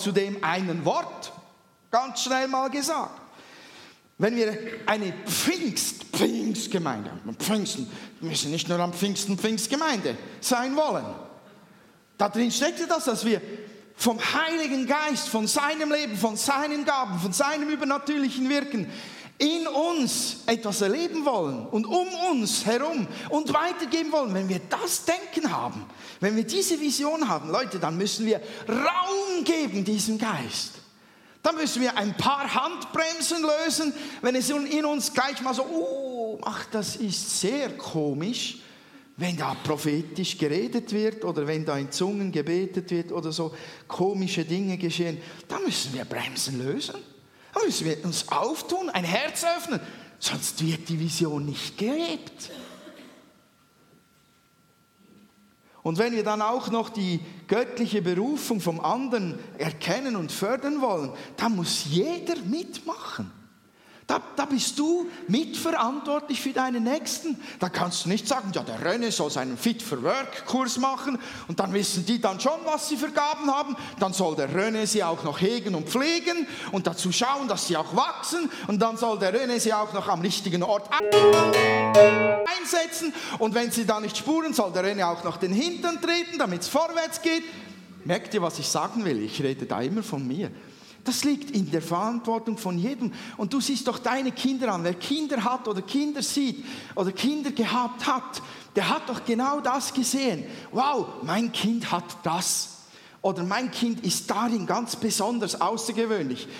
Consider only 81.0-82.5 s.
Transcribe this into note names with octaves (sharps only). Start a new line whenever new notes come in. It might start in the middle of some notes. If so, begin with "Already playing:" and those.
Already playing: G#3
A2 G#4
E4
A2 B3
G#3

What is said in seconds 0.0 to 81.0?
zu dem einen Wort. Ganz schnell mal gesagt. Wenn wir eine Pfingst, Pfingstgemeinde, Pfingsten, wir müssen nicht nur am Pfingsten Pfingstgemeinde sein wollen. Da drin steckt das, dass wir vom Heiligen Geist, von seinem Leben, von seinen Gaben, von seinem übernatürlichen Wirken in uns etwas erleben wollen und um uns herum und weitergeben wollen. Wenn wir das Denken haben, wenn wir diese Vision haben, Leute, dann müssen wir Raum geben diesem Geist. Dann müssen wir ein paar Handbremsen lösen, wenn es in uns gleich mal so, oh, ach, das ist sehr komisch, wenn da prophetisch geredet wird oder wenn da in Zungen gebetet wird oder so komische Dinge geschehen, dann müssen wir Bremsen lösen. Dann müssen wir uns auftun, ein Herz öffnen, sonst wird die Vision nicht gelebt. Und wenn wir dann auch noch die göttliche Berufung vom anderen erkennen und fördern wollen, dann muss jeder mitmachen. Da, da, bist du mitverantwortlich für deinen Nächsten. Da kannst du nicht sagen, ja, der René soll seinen Fit for Work Kurs machen und dann wissen die dann schon, was sie für Gaben haben. Dann soll der René sie auch noch hegen und pflegen und dazu schauen, dass sie auch wachsen. Und dann soll der René sie auch noch am richtigen Ort